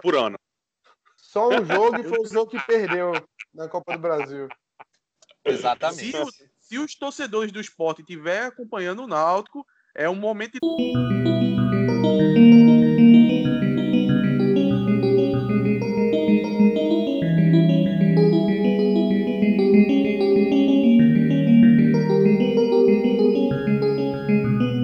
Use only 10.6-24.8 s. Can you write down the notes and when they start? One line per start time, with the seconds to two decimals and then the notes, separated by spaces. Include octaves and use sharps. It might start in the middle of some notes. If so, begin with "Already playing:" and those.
10.63 E4
10.79 B3
10.95 B2
11.10 G3
11.25 E4
11.41 B3
11.58 B2
11.72 G3
11.88 A#4
12.04 D#4
12.19 D#3
12.36 A#3
12.52 A#4
12.68 D#4
12.82 D#3
12.98 A#3
13.14 D#4
13.29 B3
13.45 C#3
13.62 G3
13.77 D#4
13.93 B3
14.09 C#3
14.24 G3
14.39 G4
14.56 C#4
14.71 B2
14.87 G#3
15.03 G4
15.18 C#4
15.33 B2
15.49 G#3
15.65 G#3
15.82 A#4
15.97 G#3
16.13 D#4
16.28 G#3
16.44 A#4
16.60 G#3
16.76 D#4
16.90 E4
17.07 C#4
17.22 E3
17.38 G3
17.53 E4
17.69 C#4
17.86 E3
18.01 G3
18.17 G#4
18.33 E4
18.48 G3
18.64 B3
18.79 G#4
18.96 E4
19.11 G3
19.27 B3
19.42 G#3
19.59 G4
19.74 G#3
19.89 C#4
20.05 G#3
20.21 G4
20.36 G#3
20.52 C#4
20.68 C#4
20.83 A#3
20.99 D#3
21.15 G3
21.30 C#4
21.47 A#3
21.63 D#3
21.78 G3
21.94 A#4
22.10 G4
22.25 G#3
22.40 B3
22.57 A#4
22.72 G4
22.88 G#3
23.04 B3
23.19 G#4
23.35 C#4
23.51 C#3
23.67 G#3
23.82 G#4
23.98 C#4
24.14 C#3
24.29 G#3
24.44 B2
24.60 B3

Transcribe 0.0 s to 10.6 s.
por ano. Só um jogo e foi o jogo que perdeu na Copa do Brasil. Exatamente. Se o, se os torcedores do esporte estiverem acompanhando o Náutico, é um momento de